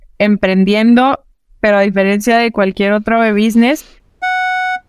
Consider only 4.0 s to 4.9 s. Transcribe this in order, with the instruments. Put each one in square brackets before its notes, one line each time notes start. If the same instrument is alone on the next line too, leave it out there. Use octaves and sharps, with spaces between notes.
[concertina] F#5